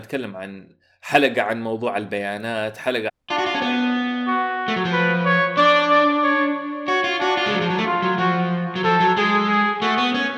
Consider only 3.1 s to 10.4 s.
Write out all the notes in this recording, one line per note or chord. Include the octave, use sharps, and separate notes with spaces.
D4 F4
F#4
F4
C#4
B3
F#4
A3
F#3
F3
B4
C#5
D4 D5
D5
C#5
F#4 C#5
F4
D4 F#4
F4
G#3
F#3
F3
F#3
A3
F4
F#3
F3 F#4
F#3
F3 A4
F#3
G#3 G#4
G#4
A3 F#4
B3
C#4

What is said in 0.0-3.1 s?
نتكلم عن حلقة عن موضوع البيانات حلقة